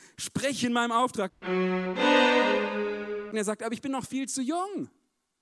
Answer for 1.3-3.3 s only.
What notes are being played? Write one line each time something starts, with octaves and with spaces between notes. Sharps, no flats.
F#3
B3 D4 B4 C5 D#5 A#5
G#3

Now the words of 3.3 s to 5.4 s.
Und er sagt, aber ich bin noch viel zu jung.